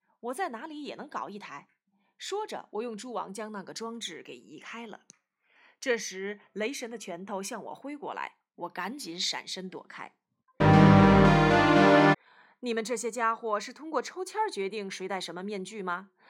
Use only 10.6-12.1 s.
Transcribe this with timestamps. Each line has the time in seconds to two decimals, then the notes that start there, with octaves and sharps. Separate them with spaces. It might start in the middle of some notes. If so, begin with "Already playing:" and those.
Already playing: G#1 G2 D#3 G3
10.73 G3
10.99 D#3
11.25 F4
11.50 D4
11.76 G3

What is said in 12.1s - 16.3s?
你们这些家伙是通过抽签决定谁戴什么面具吗？